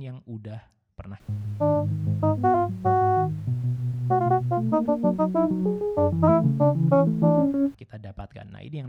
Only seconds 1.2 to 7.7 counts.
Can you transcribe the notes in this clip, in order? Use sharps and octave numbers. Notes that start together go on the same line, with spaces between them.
G#2
G#2
D#3 D4
G#2
D#3
G#2
G#2 D#4
B3
F#4
G#2 F4
F#3
G#2 F#4
G#2
D#3
G#2
B2
B2
B2
B2
A3 F#4
F4
B2 F#4
B2
F4
A3
A#3 D#4
A#3 D4
F#3 D4
F#3 D#4
D#4 E4
F#3
G#4
G#4
F#2 D4
E3
D#4
A3 E4
C#3
C#3 D4
E3
E3 C#4
A3
E3 D4
C#4
C#4